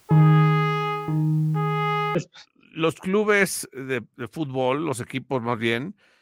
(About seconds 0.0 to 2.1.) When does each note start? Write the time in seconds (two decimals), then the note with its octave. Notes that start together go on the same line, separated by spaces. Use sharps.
0.11 D#3 G#4
1.08 D#3
1.56 G#4